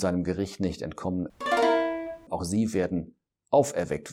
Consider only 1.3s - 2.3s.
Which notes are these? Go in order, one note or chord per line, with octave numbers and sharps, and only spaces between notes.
C#5
D5
F4
A#4
E4